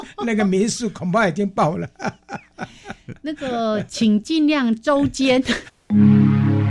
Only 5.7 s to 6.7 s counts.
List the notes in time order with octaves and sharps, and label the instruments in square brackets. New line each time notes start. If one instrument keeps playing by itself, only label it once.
[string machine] G#2 C#3 [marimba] G#3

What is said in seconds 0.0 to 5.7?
那个民宿恐怕已经爆了。那个，请尽量周间